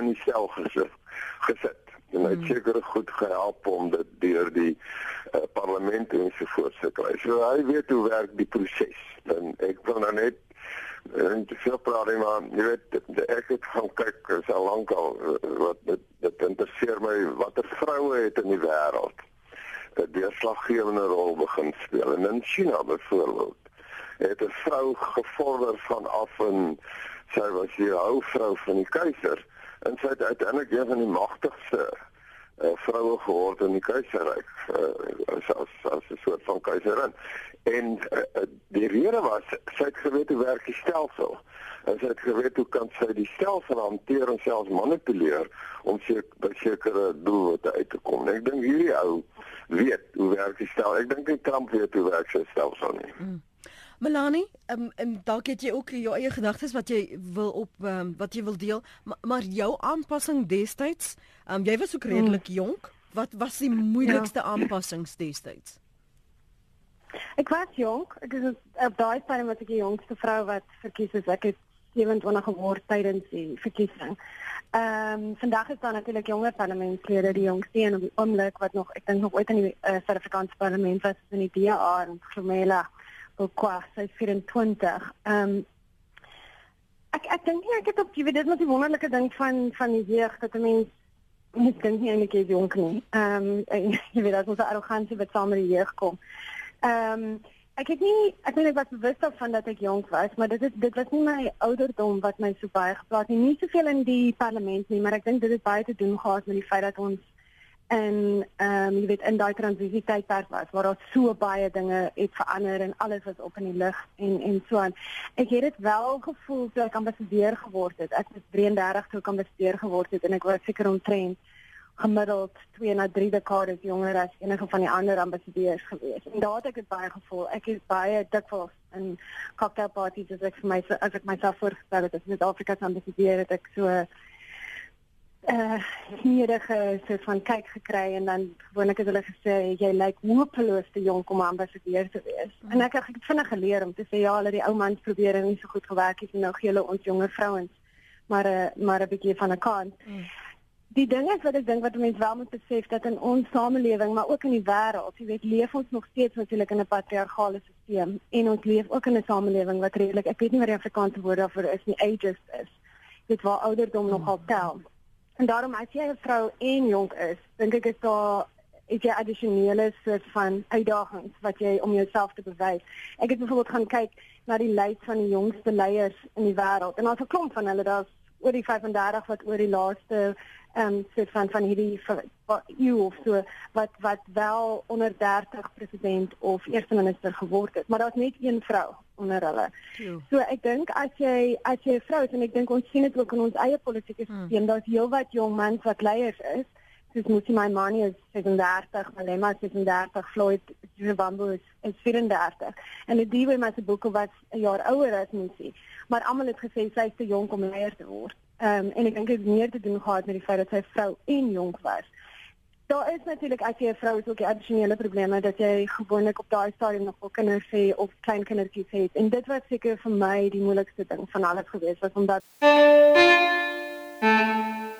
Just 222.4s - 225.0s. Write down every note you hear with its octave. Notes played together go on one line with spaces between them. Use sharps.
D4
F4
A3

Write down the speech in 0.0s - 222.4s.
in die sel gesit. gesit en hy het mm. seker goed gehelp om dit deur die uh, parlement en so voort te kry. So hy weet hoe werk die proses. En ek wil nou net en te veel praat nie maar jy weet ek het gaan kyk is al lank al wat dit dit interesseer my watter vroue het in die wêreld 'n deurslaggewende rol begin speel. En in China byvoorbeeld het 'n vrou gevorder van af en sy was die hoofvrou van die keiser. En sy het uiteindelik een van die magtigste uh, vroue geword in die keiserryk uh, as as as 'n soort van keiserin. En uh, die rede was sy het geweet hoe werk die stelsel. En sy het geweet hoe kan sy die stelsel hanteer en selfs manipuleer om seker sekere doelwitte uit te kom. En ek dink hierdie ou weet hoe werk die stelsel. Ek dink nie Trump weet hoe werk sy stelsel nie. Mm. Melanie, um, en dalk het jy ook jou eie gedagtes wat jy wil op um, wat jy wil deel, maar, maar jou aanpassing destyds, um, jy was ook redelik hmm. jonk. Wat was die moeilikste ja. aanpassings destyds? Ek was jonk. Ek is op daai stadium was ek die jongste vrou wat verkies is. Ek het 27 geword tydens die verkiesing. Ehm um, vandag is daar natuurlik jonger parlementslede, die jongste en op die oomblik wat nog ek dink nog ooit in die uh, Suid-Afrikaanse parlement was in die DA en Khumela qua sy 24. Ehm um, ek ek dink nie ek het op jy weet dit was die wonderlike ding van van die jeug dat 'n mens ek dink nie eintlik is jonk nie. Ehm um, jy weet dat ons arrogansie wat saam met die jeug kom. Ehm um, ek het nie ek weet ek was bewus daarvan dat ek jonk was, maar dit is dit was nie my ouderdom wat my so baie geplaas nie. Nie soveel in die parlement nie, maar ek dink dit het baie te doen gehad met die feit dat ons en ehm um, jy weet in daai transisie tydperk was waar daar so baie dinge het verander en alles was op in die lug en en so aan. Ek het dit wel gevoel toe ek ambassadeur geword het. Ek was 33 toe ek ambassadeur geword het en ek was seker omtrent gemiddeld 2 na 3 dekades jonger as enige van die ander ambassadeurs gewees. En daar het ek dit baie gevoel. Ek is baie dikwels in cocktailparties as ek vir my as ek myself voorgestel het as Suid-Afrika se ambassadeur het ek so uh hierige soort van kyk gekry en dan gewoonlik het hulle gesê jy lyk hopeloos te jonk om ambassadeur te wees. Mm. En ek het ek vinnig geleer om te sê ja, hulle die ou mans probeer en nie so goed gewerk het en nou gee hulle ons jonger vrouens maar 'n uh, maar 'n bietjie van 'n kans. Mm. Die ding is wat ek dink wat mense wel moet besef dat in ons samelewing maar ook in die wêreld, jy weet, leef ons nog steeds natuurlik in 'n patriargale stelsel en ons leef ook in 'n samelewing wat redelik ek weet nie wat die Afrikaanse woord daarvoor is nie ageist is. Dit waar ouderdom hmm. nogal tel. En daarom as jy 'n vrou en jonk is, dink ek is daar het jy addisionele soort van uitdagings wat jy om jouself te bewys. Ek het byvoorbeeld gaan kyk na die lys van die jongste leiers in die wêreld en daar's 'n klomp van hulle daar's oor die 35 wat oor die laaste ehm um, soort van van hierdie EU of so wat wat wel onder 30 president of eerste minister geword het, maar daar's net een vrou onder hulle. Jo. So ek dink as jy as jy 'n vrou is en ek dink ons sien dit ook in ons eie politieke hmm. stelsel, hmm. daar's heelwat jong mans wat leiers is. Dis moet my manie is 37, Malema is 37, Floyd Zimbabwe is, is 34. En die my boeke wat 'n jaar ouer as Musi. Maar almal het gesê sy is te jonk om leier te word. Ehm um, en ek dink dit het meer te doen gehad met die feit dat sy vrou en jonk was. Daar is natuurlik as jy 'n vrou is ook 'n addisionele probleme dat jy gewoonlik op daai stadium nog wel kinders hê of klein kindertjies het. En dit was seker vir my die moeilikste ding van alles gewees was om daai